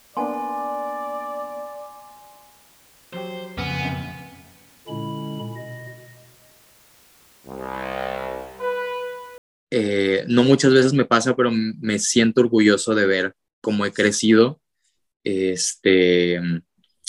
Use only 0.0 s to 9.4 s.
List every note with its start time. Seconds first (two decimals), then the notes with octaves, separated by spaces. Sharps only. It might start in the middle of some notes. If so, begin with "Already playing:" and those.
0.17 A#3 B3 D4 D5 G#5 C6
3.13 F#3 G4 C5
3.58 F2 A#2 C#3 B3 G#5 F6
3.80 F#2 C3
4.88 A#2 D3 G#3 C#4 E4 B5
5.56 B2 D#5
7.47 C2
8.60 B4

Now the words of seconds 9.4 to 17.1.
eh, no muchas veces me pasa, pero me siento orgulloso de ver cómo he crecido. Este,